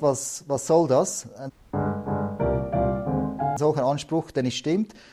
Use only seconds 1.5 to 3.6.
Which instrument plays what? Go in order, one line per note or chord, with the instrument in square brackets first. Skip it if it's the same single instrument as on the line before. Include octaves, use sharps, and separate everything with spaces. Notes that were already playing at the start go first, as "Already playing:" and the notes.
[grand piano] G2 D3 G#3
G2 D3 G#3
C2 A#2 G3 A#4 D5
C2 A#2 G3 D5 F5
D#2 D3 G#3 C4
D3 F5 G#5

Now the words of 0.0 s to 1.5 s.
was, was soll das? Ein